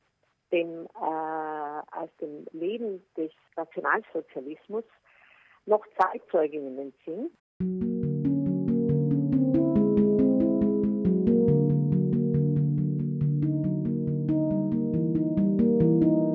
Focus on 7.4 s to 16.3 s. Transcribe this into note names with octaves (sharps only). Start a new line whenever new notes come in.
F#3
A#3
D3
C#4
F#3
A#3
D3
C#4
C4
E4
G#3
G#3
C4
E4
G#3
G#3
F#3
A#3
D3
D3
F#3
A#3
D3
D3
F#3
A#3
D3
D#4
F#3
A#3
D3
D#4
G3
A#3
E3
D#4
G3
A#3
E3
D#4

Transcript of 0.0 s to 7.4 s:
dem, äh, aus dem Leben des Nationalsozialismus noch Zeitzeuginnen sind.